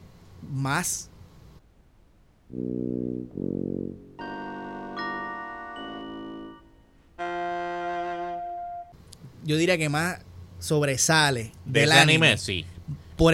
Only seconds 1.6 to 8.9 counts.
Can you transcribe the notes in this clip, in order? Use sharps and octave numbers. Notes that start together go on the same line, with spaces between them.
B1
F#1
G1 A#3 D4 F#4 A#5 G6
E4 A#5 D6 F#6 A#6
A1 F#7
F3 F5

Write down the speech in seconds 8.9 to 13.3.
yo diría que más sobresale De del ese anime, anime, sí. por